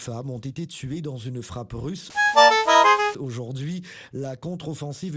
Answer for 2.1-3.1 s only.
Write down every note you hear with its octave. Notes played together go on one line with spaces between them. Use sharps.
G#5
A#3 D5 A5
A4
E4 A#4 D#5
G#4 C5
G#4